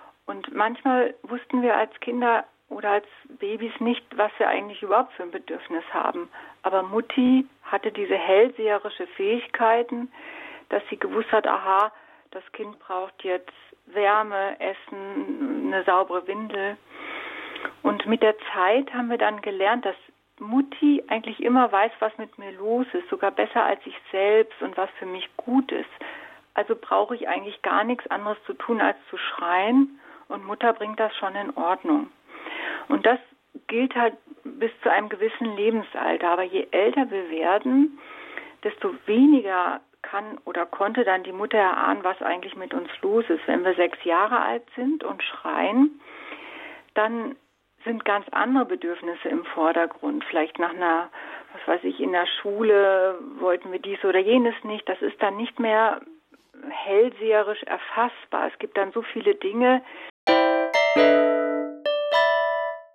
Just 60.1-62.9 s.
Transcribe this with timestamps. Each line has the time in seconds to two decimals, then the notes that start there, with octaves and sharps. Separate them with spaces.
60.27 E4 C5 D5 E5 G5
60.74 D5 E5 A#5 C7
60.96 D4 A4 B4 D#5 E5
61.86 D5
62.12 D5 E5 B5 A6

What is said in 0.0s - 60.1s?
Und manchmal wussten wir als Kinder oder als Babys nicht, was wir eigentlich überhaupt für ein Bedürfnis haben. Aber Mutti hatte diese hellseherische Fähigkeiten, dass sie gewusst hat, aha, das Kind braucht jetzt Wärme, Essen, eine saubere Windel. Und mit der Zeit haben wir dann gelernt, dass Mutti eigentlich immer weiß, was mit mir los ist, sogar besser als ich selbst und was für mich gut ist. Also brauche ich eigentlich gar nichts anderes zu tun, als zu schreien und Mutter bringt das schon in Ordnung. Und das gilt halt bis zu einem gewissen Lebensalter. Aber je älter wir werden, desto weniger kann oder konnte dann die Mutter erahnen, was eigentlich mit uns los ist. Wenn wir sechs Jahre alt sind und schreien, dann sind ganz andere Bedürfnisse im Vordergrund. Vielleicht nach einer, was weiß ich, in der Schule wollten wir dies oder jenes nicht. Das ist dann nicht mehr hellseherisch erfassbar. Es gibt dann so viele Dinge,